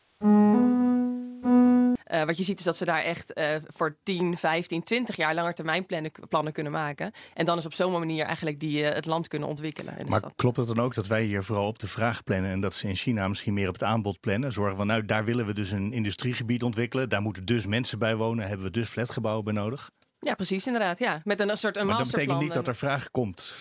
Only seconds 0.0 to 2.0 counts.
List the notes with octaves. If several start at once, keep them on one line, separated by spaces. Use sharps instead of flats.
G#3
B3
B3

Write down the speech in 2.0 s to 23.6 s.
uh, wat je ziet is dat ze daar echt voor 10, 15, 20 jaar langer termijn plannen, plannen kunnen maken. En dan is op zo'n manier eigenlijk die het land kunnen ontwikkelen. maar stad. klopt het dan ook dat wij hier vooral op de vraag plannen en dat ze in China misschien meer op het aanbod plannen? Zorgen we nou, daar willen we dus een industriegebied ontwikkelen. Daar moeten dus mensen bij wonen. Hebben we dus flatgebouwen bij nodig? Ja, precies, inderdaad. Ja. Met een, een soort een maar dat betekent niet dat er vraag komt.